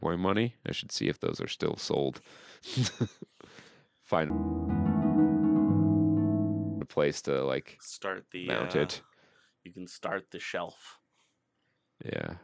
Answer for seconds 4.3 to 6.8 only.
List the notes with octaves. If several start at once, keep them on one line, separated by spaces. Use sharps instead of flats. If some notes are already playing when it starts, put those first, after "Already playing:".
Already playing: E2 D#3 G#3 B3 C#4 E4
F#2 E3 G#3 B3
A3 C#4
B3 D#4
B3 D#4
A3 C#4
G#3 B3
G#2 E3
A3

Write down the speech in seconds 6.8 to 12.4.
a place to like start the mount uh, it. You can start the shelf. Yeah.